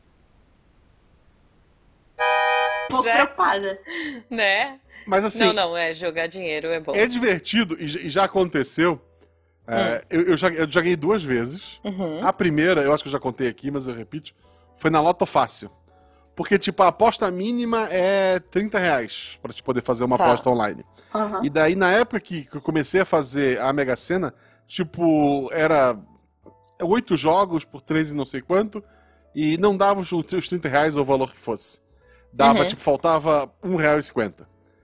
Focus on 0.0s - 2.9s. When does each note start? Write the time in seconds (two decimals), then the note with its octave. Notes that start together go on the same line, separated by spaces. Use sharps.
2.20 B4 D#5 G5 G#5